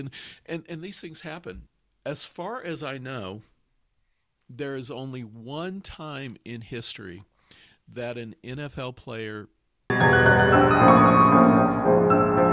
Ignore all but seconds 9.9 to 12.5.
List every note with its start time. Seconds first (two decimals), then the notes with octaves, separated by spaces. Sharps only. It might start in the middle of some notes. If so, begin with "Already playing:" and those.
Already playing: B2 G3 G#6 A6
10.00 E2 G#6
10.13 F#6
10.26 B2 F#6
10.31 G3
10.40 F#6
10.52 A#1 E6
10.71 D#6
10.80 A2 F3 A#3 C#4
10.88 C#6
11.05 A#1 D#6
11.31 A2 F3 A#3 C#4
11.58 A#1
11.84 G#2 F3 G#3
12.10 A#1 E6
12.37 F3